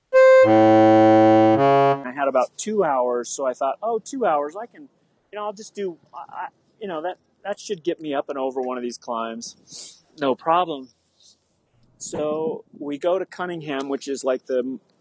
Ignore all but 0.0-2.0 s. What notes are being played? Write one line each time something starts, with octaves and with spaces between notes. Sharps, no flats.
C5
A2
C#3